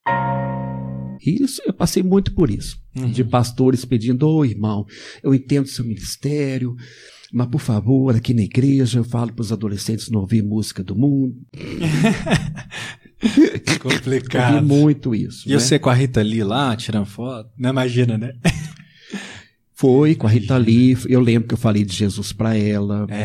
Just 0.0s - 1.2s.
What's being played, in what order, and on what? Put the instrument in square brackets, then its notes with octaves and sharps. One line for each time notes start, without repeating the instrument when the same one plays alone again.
[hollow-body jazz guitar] C2 D#3 C#5 F5 A#5 C6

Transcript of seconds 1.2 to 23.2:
E isso, eu passei muito por isso. De pastores pedindo, ô irmão, eu entendo seu ministério, mas por favor, aqui na igreja eu falo para os adolescentes não ouvir música do mundo. Eu Complicado. vi muito isso. E né? você com a Rita Lee lá, tirando foto? Não imagina, né? Foi com a Rita Lee, eu lembro que eu falei de Jesus para ela, É.